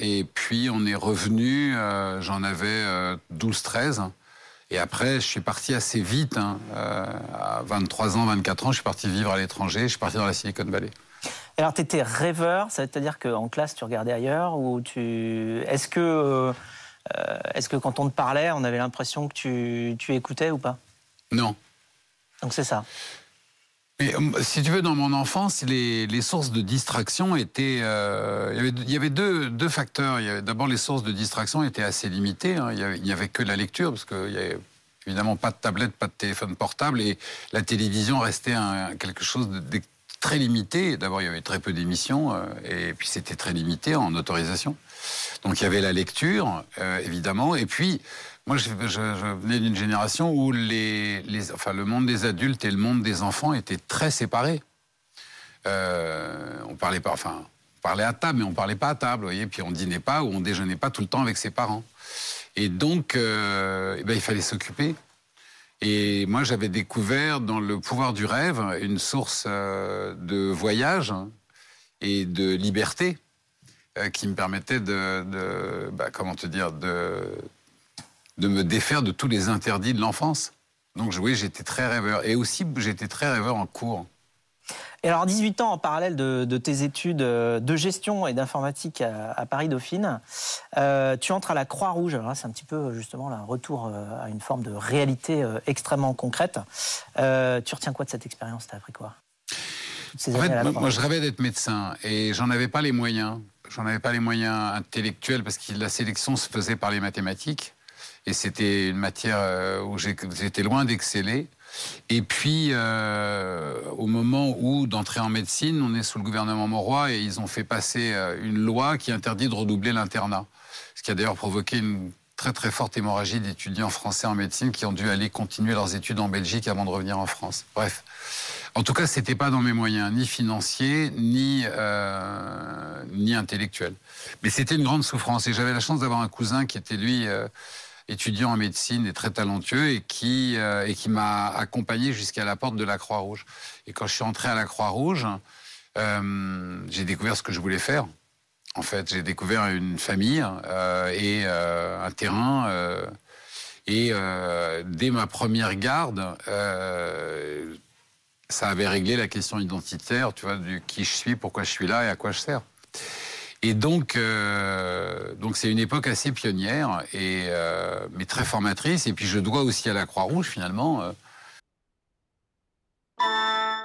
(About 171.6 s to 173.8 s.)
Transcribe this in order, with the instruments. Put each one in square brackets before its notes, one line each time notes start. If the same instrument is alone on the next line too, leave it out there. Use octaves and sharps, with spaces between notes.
[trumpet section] A3 [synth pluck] B5 [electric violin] A6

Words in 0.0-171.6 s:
Et puis on est revenu. J'en avais 12-13. Et après, je suis parti assez vite. Hein, à 23 ans, 24 ans, je suis parti vivre à l'étranger. Je suis parti dans la Silicon Valley. Alors, tu étais rêveur, ça veut dire qu'en classe, tu regardais ailleurs ou tu... Est-ce que, euh, est-ce que quand on te parlait, on avait l'impression que tu, tu écoutais ou pas? Non. Donc c'est ça. Mais si tu veux, dans mon enfance, les, les sources de distraction étaient. Euh, il y avait, il y avait deux, deux facteurs. D'abord, les sources de distraction étaient assez limitées. Hein. Il n'y avait, que la lecture, parce qu'il y avait évidemment pas de tablette, pas de téléphone portable, et la télévision restait un, quelque chose très limité. D'abord, il y avait très peu d'émissions, euh, et puis c'était très limité en autorisation. Donc il y avait la lecture, euh, évidemment, et puis moi, je, venais d'une génération où les, enfin, le monde des adultes et le monde des enfants étaient très séparés. Euh, on parlait pas, enfin, on parlait à table, mais on parlait pas à table, vous voyez. Puis on dînait pas ou on déjeunait pas tout le temps avec ses parents. Et donc, eh ben, il fallait s'occuper. Et moi, j'avais découvert dans le pouvoir du rêve une source euh, de voyage et de liberté euh, qui me permettait de, de bah, comment te dire, de, de me défaire de tous les interdits de l'enfance. Donc oui, j'étais très rêveur. Et aussi, j'étais très rêveur en cours. Et alors, 18 ans en parallèle de, de tes études de gestion et d'informatique à, à, Paris Dauphine, euh, tu entres à la Croix-Rouge. Alors c'est un petit peu justement un retour à une forme de réalité extrêmement concrète. Euh, tu retiens quoi de cette expérience T'as appris quoi? En fait, moi, je rêvais d'être médecin et j'en avais pas les moyens. J'en avais pas les moyens intellectuels parce que la sélection se faisait par les mathématiques. et c'était une matière euh, où j'étais loin d'exceller. Et puis, euh, au moment où d'entrer en médecine, on est sous le gouvernement Mauroy et ils ont fait passer euh, une loi qui interdit de redoubler l'internat. Ce qui a d'ailleurs provoqué une très très forte hémorragie d'étudiants français en médecine qui ont dû aller continuer leurs études en Belgique avant de revenir en France. Bref, en tout cas, c'était pas dans mes moyens, ni financiers, ni euh, ni intellectuels. Mais c'était une grande souffrance et j'avais la chance d'avoir un cousin qui était lui euh, étudiant en médecine et très talentueux et qui euh, et qui m'a accompagné jusqu'à la porte de la Croix-Rouge. Et quand je suis entré à la Croix-Rouge, euh, j'ai découvert ce que je voulais faire. En fait, j'ai découvert une famille euh, et un terrain. et dès ma première garde, ça avait réglé la question identitaire, tu vois, du qui je suis, pourquoi je suis là et à quoi je sers. Et donc, euh, donc c'est une époque assez pionnière et euh, mais très formatrice. Et puis je dois aussi à la Croix-Rouge finalement